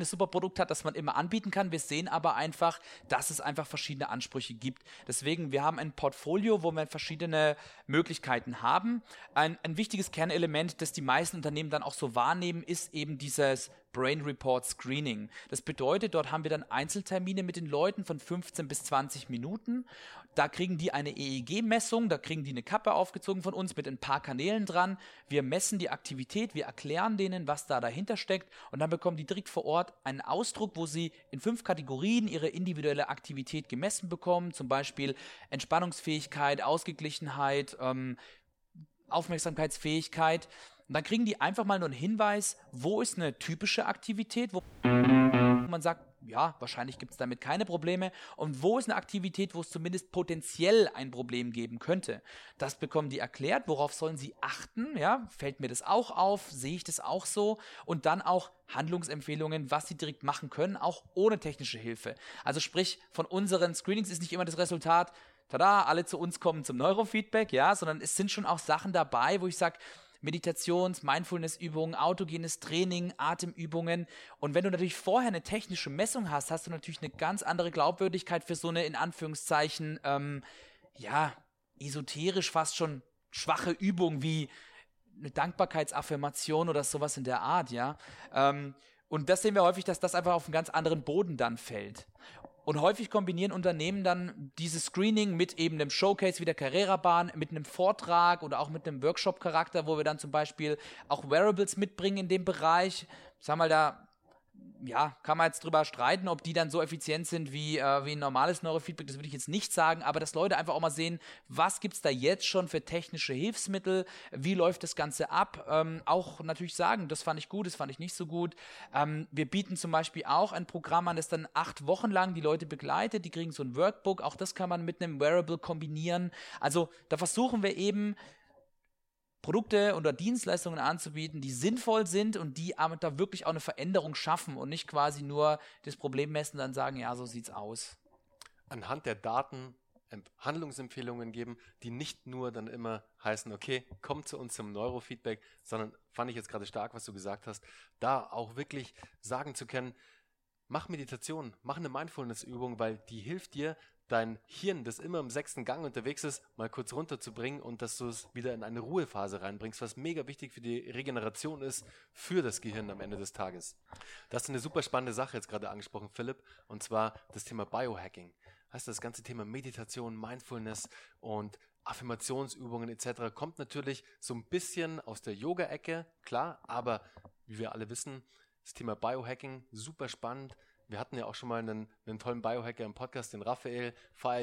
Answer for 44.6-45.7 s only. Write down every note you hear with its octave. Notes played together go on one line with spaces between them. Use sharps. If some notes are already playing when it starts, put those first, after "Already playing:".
B2
B2
C3
B2